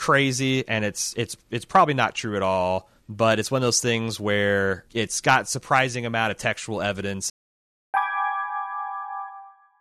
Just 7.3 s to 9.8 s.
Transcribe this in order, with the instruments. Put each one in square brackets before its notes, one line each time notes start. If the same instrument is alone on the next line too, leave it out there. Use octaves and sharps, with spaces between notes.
[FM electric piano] G5 G#5 B5 D6 G#6